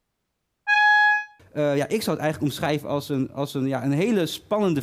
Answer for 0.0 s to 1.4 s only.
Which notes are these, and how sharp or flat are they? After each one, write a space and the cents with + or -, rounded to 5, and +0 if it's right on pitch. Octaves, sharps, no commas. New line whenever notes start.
G#5 +15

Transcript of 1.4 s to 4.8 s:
Eh, ja, ik zou het eigenlijk omschrijven als een, als een, ja, een hele spannende